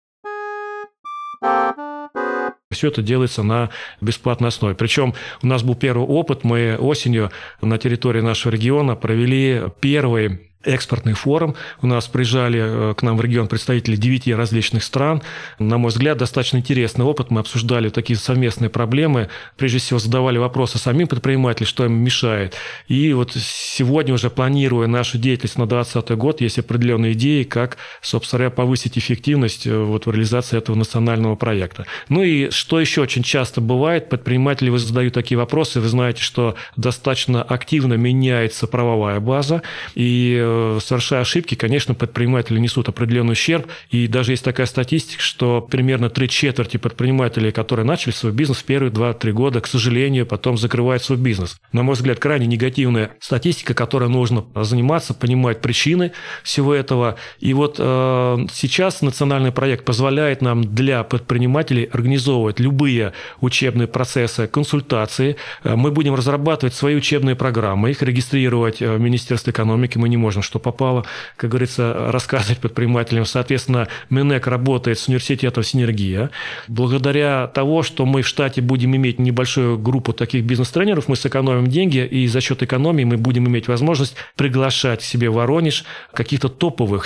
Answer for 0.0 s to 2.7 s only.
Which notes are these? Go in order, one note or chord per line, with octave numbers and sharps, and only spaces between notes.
G#4 G#5
D6
A#3 C4 G4 A4 G5
D4
B3 C#4 F#4 G#4 B4 C5